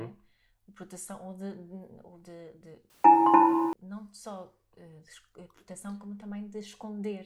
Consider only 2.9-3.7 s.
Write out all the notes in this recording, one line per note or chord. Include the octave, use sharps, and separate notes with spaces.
E4 G#5 A#5
C6
E4 A5 B5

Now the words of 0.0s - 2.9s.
é? De proteção, ou de, ou de, de-